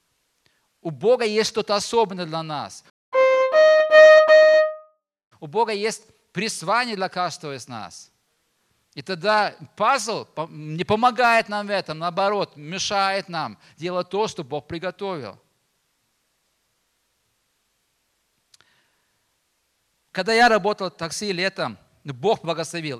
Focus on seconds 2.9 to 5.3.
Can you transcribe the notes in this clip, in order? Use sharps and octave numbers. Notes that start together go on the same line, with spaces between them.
C5
D#5
D#5
D#5